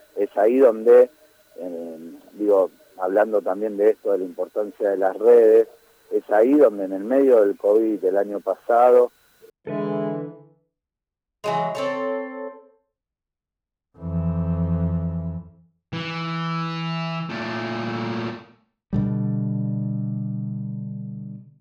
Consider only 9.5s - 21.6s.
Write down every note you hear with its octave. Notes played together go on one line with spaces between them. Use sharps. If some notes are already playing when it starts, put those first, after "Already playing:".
D3 E3 G#3 A4 B4 E5
E3 F#3 G#3
C4 A4 C#5
F2 E3
E3
A#2 A3
B2 D3 G3